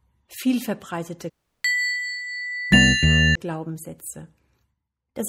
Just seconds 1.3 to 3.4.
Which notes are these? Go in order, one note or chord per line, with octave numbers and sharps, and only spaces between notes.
B6
C2 G3 B3 A6 F7
D#2